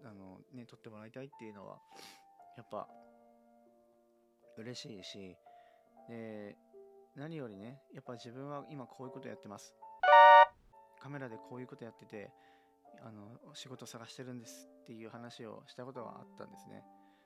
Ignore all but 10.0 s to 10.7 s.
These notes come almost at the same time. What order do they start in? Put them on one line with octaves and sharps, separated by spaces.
F#5 D5 A#5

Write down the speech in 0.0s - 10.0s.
のね撮ってもらいたいっていうのはやっぱ嬉しいしで何よりねやっぱ自分は今こういうことやってます。